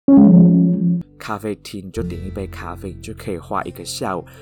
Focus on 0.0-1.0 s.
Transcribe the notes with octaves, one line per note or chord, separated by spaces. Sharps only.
C#4
G#3
F3